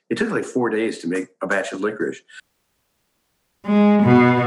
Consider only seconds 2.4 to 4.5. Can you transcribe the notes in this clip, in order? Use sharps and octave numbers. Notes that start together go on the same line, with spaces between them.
G#3
B2